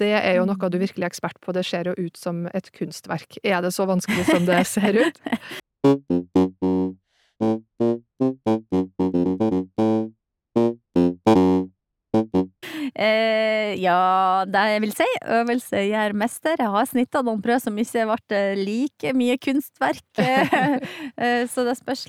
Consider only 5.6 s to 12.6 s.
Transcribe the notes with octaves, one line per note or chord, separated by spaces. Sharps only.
C#3
F2
F#2
F#2
A2
A#2
C3
A2
F#2
F#2
F2
F#2
A2
F#2
A2
A#2
F2
A2
F#2
A2
F#2